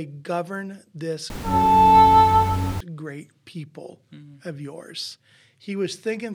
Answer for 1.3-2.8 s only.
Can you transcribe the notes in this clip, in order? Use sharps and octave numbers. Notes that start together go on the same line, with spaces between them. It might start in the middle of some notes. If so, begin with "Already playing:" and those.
F#2 A4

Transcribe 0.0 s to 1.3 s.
govern this